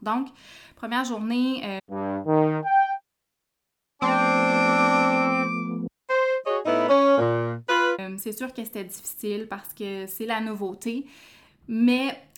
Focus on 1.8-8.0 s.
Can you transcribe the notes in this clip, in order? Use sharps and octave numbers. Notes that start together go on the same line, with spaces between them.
G2
D#3
G5
F3 A3 B3 C4 D4 D6
C5
F#4 G#4 C#5 D#5
A2 B3 D#4 E4
C#4
A#2
F4 B4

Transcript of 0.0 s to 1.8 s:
Donc, première journée,